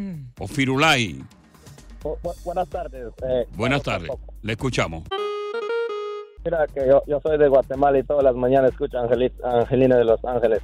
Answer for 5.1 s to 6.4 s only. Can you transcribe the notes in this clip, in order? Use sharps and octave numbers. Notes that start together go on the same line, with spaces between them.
G4
G#4
A#4
G#4
A#4
G#4